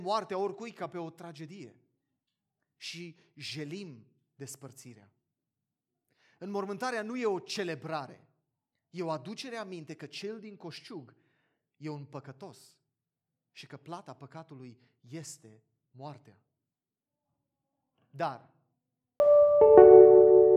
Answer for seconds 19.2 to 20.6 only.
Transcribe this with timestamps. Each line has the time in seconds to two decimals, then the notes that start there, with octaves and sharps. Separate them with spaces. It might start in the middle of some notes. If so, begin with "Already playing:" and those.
Already playing: D5
19.61 A4
19.78 F#4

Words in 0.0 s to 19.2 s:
moartea oricui ca pe o tragedie și jelim despărțirea. Înmormântarea nu e o celebrare, e o aducere aminte că cel din coșciug e un păcătos și că plata păcatului este moartea. Dar